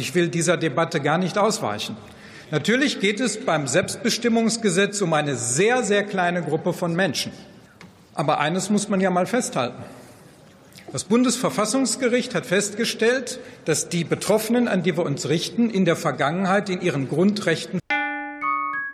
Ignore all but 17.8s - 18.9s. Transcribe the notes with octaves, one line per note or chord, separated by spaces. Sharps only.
D4 G#5
C#6 D#6 C#7
G#6